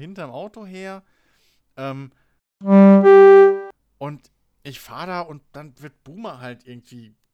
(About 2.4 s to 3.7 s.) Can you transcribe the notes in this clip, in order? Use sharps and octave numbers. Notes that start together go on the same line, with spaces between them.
G3
G4